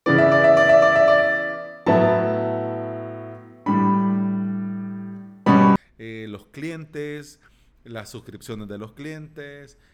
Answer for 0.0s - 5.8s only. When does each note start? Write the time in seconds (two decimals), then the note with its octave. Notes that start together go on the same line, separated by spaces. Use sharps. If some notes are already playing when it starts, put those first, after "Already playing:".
0.06 C#3 E3 B3 D5
0.18 E5
0.32 D5
0.44 E5
0.57 D5
0.69 E5
0.82 D5
0.96 E5
1.08 D5
1.86 A2 F#3 B3 E4 A5
3.66 A2 G3 D4 B5
5.46 B2 G3 C#4 B5